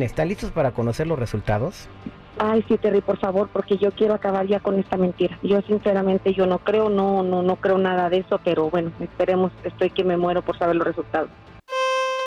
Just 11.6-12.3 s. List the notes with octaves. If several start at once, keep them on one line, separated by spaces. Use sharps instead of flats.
C5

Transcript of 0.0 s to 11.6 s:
¿Están listos para conocer los resultados? Ay, sí, Terry, por favor, porque yo quiero acabar ya con esta mentira. Yo sinceramente yo no creo, no, no, no creo nada de eso, pero bueno, esperemos, estoy que me muero por saber los resultados.